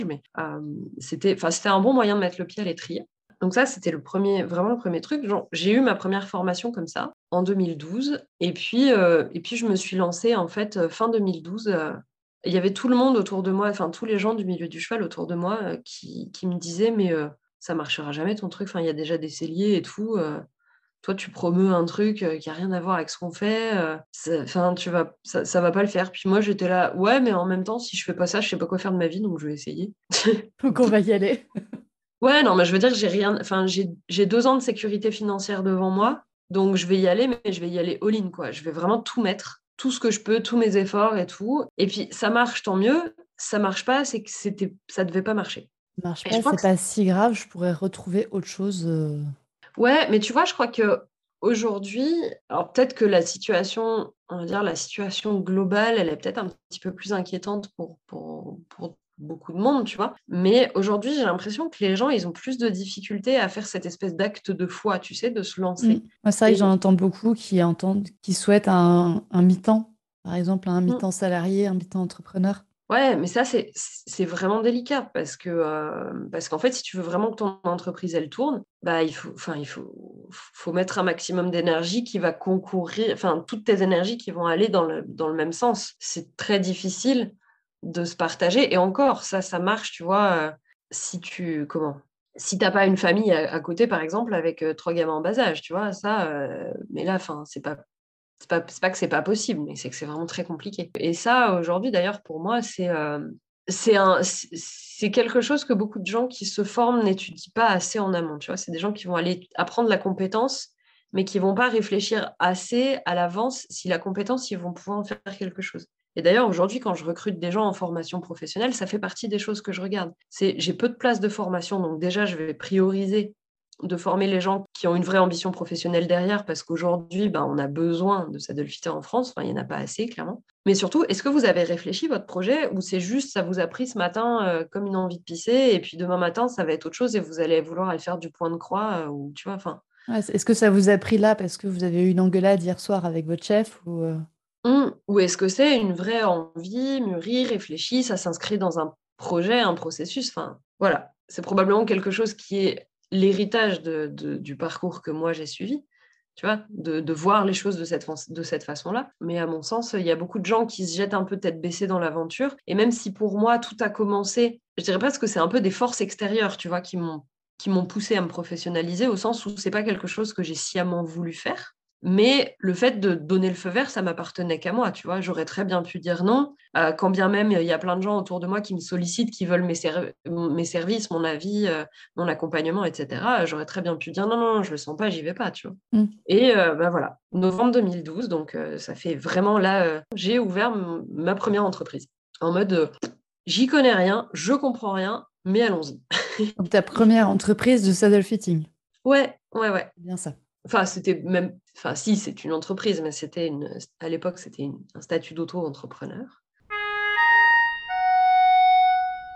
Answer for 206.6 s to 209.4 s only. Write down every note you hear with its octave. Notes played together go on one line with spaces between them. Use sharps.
G#4
A#5
F#5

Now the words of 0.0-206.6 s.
Mais euh, c'était, c'était un bon moyen de mettre le pied à l'étrier. Donc ça, c'était le premier, vraiment le premier truc. J'ai eu ma première formation comme ça en 2012. Et puis, euh, et puis je me suis lancée en fait fin 2012 il y avait tout le monde autour de moi, enfin tous les gens du milieu du cheval autour de moi euh, qui, me disaient mais euh, ça marchera jamais ton truc, enfin il y a déjà des celliers et tout. Euh, toi tu promeux un truc qui a rien à voir avec ce qu'on fait, enfin tu vas ça, ça va pas le faire. Puis moi j'étais là ouais mais en même temps si je fais pas ça je sais pas quoi faire de ma vie donc je vais essayer. donc on va y aller. ouais non mais je veux dire j'ai rien, enfin j'ai deux ans de sécurité financière devant moi donc je vais y aller mais je vais y aller all in quoi. Je vais vraiment tout mettre tout ce que je peux, tous mes efforts et tout. Et puis ça marche, tant mieux. Ça marche pas, c'est que c'était, ça devait pas marcher. Ça marche pas, c'est pas si grave. Je pourrais retrouver autre chose. Euh. Ouais, mais tu vois, je crois que aujourd'hui, alors peut-être que la situation, on va dire la situation globale, elle est peut-être un petit peu plus inquiétante pour, pour, pour beaucoup de monde, tu vois. Mais aujourd'hui, j'ai l'impression que les gens, ils ont plus de difficultés à faire cette espèce d'acte de foi, tu sais, de se lancer. Moi, ça, j'en entends beaucoup qui entendent, qui souhaitent un, mi-temps, par exemple, un mm. mi-temps salarié, un mi-temps entrepreneur. Ouais, mais ça, c'est vraiment délicat parce que euh, parce qu'en fait, si tu veux vraiment que ton entreprise, elle tourne, bah, il faut, enfin, il faut, faut mettre un maximum d'énergie qui va concourir, enfin, toutes tes énergies qui vont aller dans le, dans le même sens. C'est très difficile de se partager. Et encore, ça, ça marche, tu vois, euh, si tu. Comment Si t'as pas une famille à, côté, par exemple, avec euh, trois gamins en bas âge, tu vois, ça. Euh, mais là, enfin, c'est pas. C'est pas, pas que c'est pas possible, mais c'est que c'est vraiment très compliqué. Et ça, aujourd'hui, d'ailleurs, pour moi, c'est c'est un, c'est quelque chose que beaucoup de gens qui se forment n'étudient pas assez en amont. Tu vois, c'est des gens qui vont aller apprendre la compétence, mais qui vont pas réfléchir assez à l'avance si la compétence, ils vont pouvoir en faire quelque chose. Et d'ailleurs, aujourd'hui, quand je recrute des gens en formation professionnelle, ça fait partie des choses que je regarde. C'est j'ai peu de places de formation, donc déjà, je vais prioriser de former les gens qui ont une vraie ambition professionnelle derrière, parce qu'aujourd'hui, ben, on a besoin de saddlefitter en France. Enfin, il n'y en a pas assez, clairement. Mais surtout, est-ce que vous avez réfléchi votre projet ou c'est juste ça vous a pris ce matin euh, comme une envie de pisser et puis demain matin, ça va être autre chose et vous allez vouloir aller faire du point de croix euh, ou tu vois, enfin. est-ce que ça vous a pris là parce que vous avez eu une engueulade hier soir avec votre chef ou euh? Ou est-ce que c'est une vraie envie, mûrie, réfléchie, ça s'inscrit dans un projet, un processus Enfin, voilà. C'est probablement quelque chose qui est l'héritage du parcours que moi j'ai suivi, tu vois, de, voir les choses de cette, de cette façon-là. Mais à mon sens, il y a beaucoup de gens qui se jettent un peu tête baissée dans l'aventure. Et même si pour moi, tout a commencé, je dirais presque que c'est un peu des forces extérieures, tu vois, qui m'ont qui m'ont poussé à me professionnaliser au sens où c'est pas quelque chose que j'ai sciemment voulu faire. Mais le fait de donner le feu vert, ça m'appartenait qu'à moi, tu vois. J'aurais très bien pu dire non, euh, quand bien même il y a plein de gens autour de moi qui me sollicitent, qui veulent mes, services, mon avis, euh, mon accompagnement, etc. J'aurais très bien pu dire non, non, je le sens pas, j'y vais pas, tu vois. Mm. Et ben voilà, novembre 2012, donc ça fait vraiment là, j'ai ouvert ma première entreprise en mode j'y connais rien, je comprends rien, mais allons-y. donc ta première entreprise de saddle fitting. Ouais, ouais, ouais. Bien ça. Enfin, c'était même. Enfin, si, c'est une entreprise, mais c'était une. À l'époque, c'était un statut d'auto-entrepreneur.